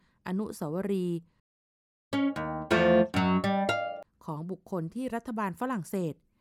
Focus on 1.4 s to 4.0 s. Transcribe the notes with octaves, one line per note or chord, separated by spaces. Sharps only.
C#4
D#2
E2 F3 A3
F#2 F#3
G3
F5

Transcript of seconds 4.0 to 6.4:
ของบุคคลที่รัฐบาลฝรั่งเศส